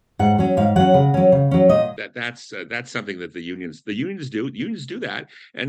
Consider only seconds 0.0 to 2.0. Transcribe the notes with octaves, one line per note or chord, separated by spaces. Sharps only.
G#2 F#5
F#3 C#4
G#2 F5
F#3 C#4 F#5
C#3
F#3 C#4
C#3
F#3 C#4
A#2 D#5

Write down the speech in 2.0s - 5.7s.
that that's uh, that's something that the unions the unions do unions do that and